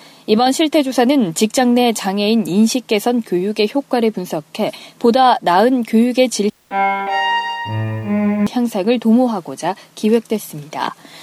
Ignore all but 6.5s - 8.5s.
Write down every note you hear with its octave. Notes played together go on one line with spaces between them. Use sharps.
G3
A#5
A2
G#3